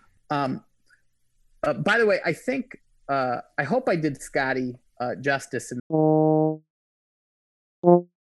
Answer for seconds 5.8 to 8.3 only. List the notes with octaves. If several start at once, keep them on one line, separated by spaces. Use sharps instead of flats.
D#3
F3